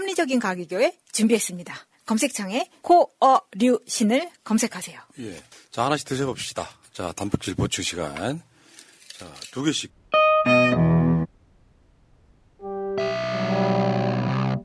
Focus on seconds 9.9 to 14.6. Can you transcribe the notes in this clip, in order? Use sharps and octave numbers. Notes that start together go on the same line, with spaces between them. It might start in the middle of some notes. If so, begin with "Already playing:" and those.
D#5
B2 D#5
E2
G3 G4
B1 E5
F#3 G3
C2